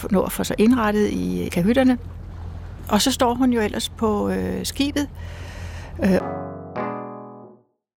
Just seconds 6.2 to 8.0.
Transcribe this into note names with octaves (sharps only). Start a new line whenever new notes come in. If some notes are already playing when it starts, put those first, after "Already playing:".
Already playing: F#2 C#3 E3 B3
B2 G#3 D4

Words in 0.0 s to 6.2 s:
nå at få sig indrettet i kahytterne. Og så står hun jo ellers på øh, skibet øh,